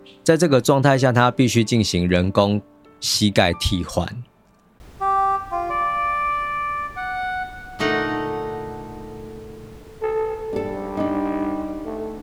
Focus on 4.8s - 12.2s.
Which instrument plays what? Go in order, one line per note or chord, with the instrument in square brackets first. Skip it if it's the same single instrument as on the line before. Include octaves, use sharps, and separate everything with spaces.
[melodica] G4
F4
D5
F#5
[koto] A#2 D3 A3 D#4 F#5
[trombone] A4
[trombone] G3 [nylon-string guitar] D4 A4
[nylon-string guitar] D4 D#4
[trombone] A3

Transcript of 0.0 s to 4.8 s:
在这个状态下，他必须进行人工膝盖替换。